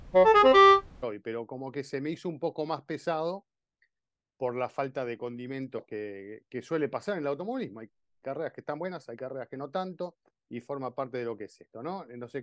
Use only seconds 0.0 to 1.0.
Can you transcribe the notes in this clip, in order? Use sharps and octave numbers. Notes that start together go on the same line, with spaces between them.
F#3
A4
G#4
C4
G4